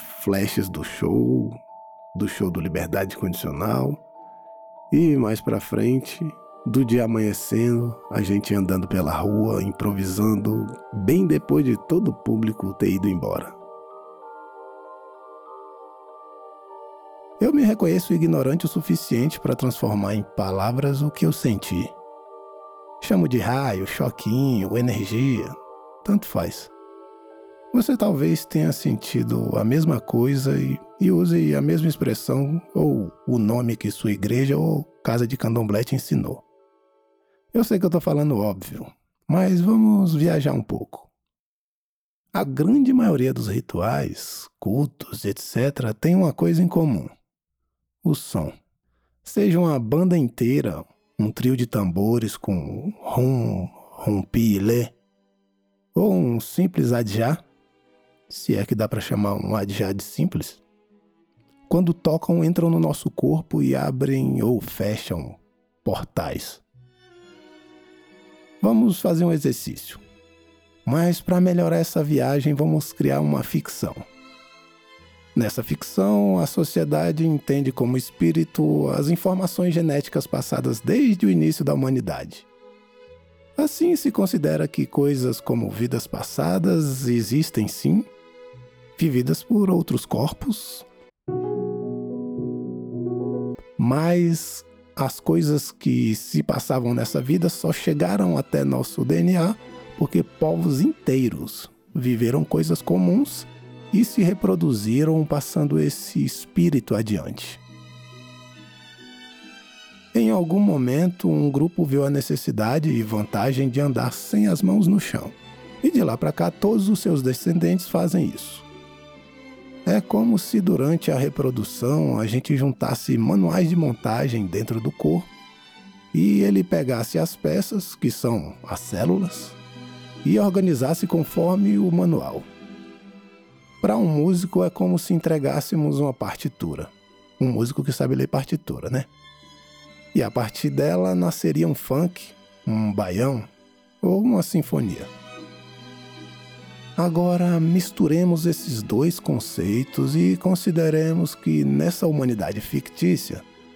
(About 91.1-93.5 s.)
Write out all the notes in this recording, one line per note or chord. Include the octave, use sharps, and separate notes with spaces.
B1 F#4
G#4
F#3 F#4
B2
B3
B1 F#4
F#3
B2 F4
F#4
B3 G#4
B4